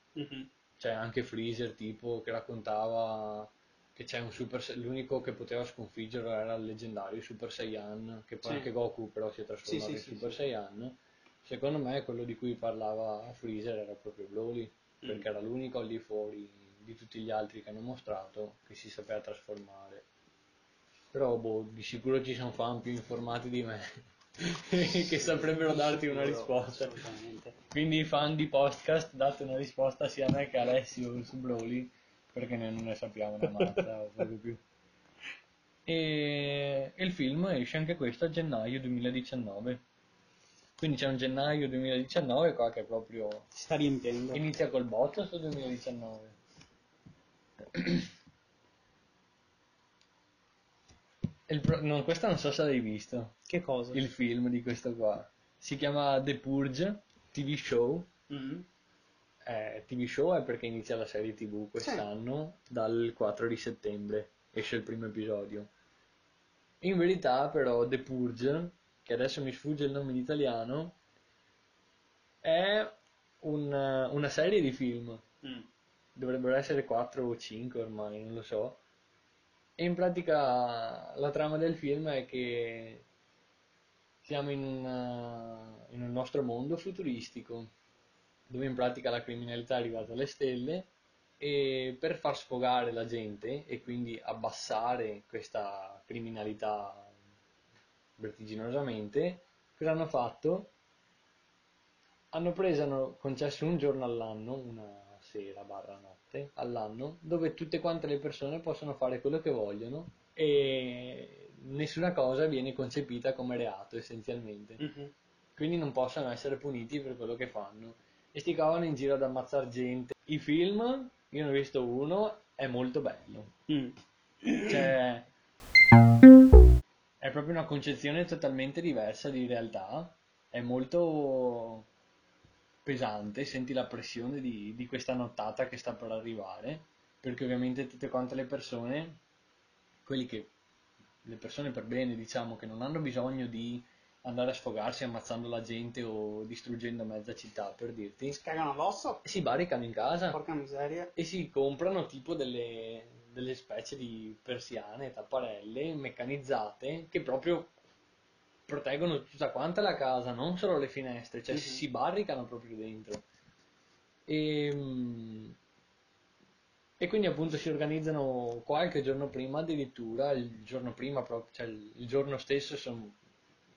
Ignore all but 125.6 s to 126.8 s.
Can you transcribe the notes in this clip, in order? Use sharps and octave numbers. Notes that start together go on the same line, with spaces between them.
C7
A#2
C4
B1